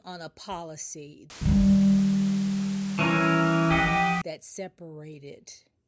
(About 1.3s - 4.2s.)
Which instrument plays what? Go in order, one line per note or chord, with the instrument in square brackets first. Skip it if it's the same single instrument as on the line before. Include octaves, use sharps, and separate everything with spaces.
[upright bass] D#3 G3
[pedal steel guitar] E3 C#4 A#4
[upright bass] F3 [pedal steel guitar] G4 D#5 F#5